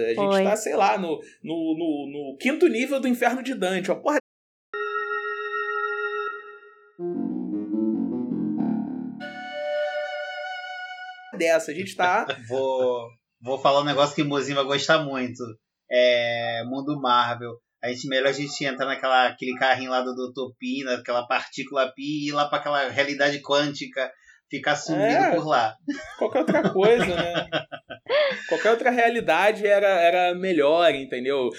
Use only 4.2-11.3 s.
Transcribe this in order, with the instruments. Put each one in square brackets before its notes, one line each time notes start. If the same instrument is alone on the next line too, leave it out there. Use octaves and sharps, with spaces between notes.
[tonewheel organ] G#4 E6 F6 A#6
[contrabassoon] F3
F#1
B1
G#2
A2
F#1
B2
F1
D1
D1
[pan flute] D5 [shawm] F#5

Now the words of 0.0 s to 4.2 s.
A gente Foi. tá, sei lá, no, no, no, no quinto nível do inferno de Dante, uma porra